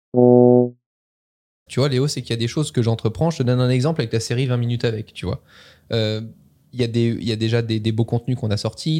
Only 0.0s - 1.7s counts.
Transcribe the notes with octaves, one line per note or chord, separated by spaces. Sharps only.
B2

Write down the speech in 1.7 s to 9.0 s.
Tu vois, Léo, c'est qu'il y a des choses que j'entreprends. Je te donne un exemple avec la série 20 minutes avec, tu vois. Euh, Il y, a des- il y a déjà des, des beaux contenus qu'on a sortis,